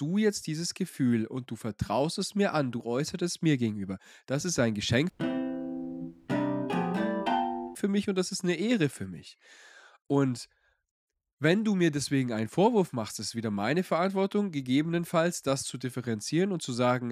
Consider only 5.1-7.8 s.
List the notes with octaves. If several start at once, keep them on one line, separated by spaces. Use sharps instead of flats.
E3 C4
C3 G3 D4 D#4
B2 F3 B3 G4 G#4
G3 A3 E4 D5
B3 F4 F5 G5 A5 A#5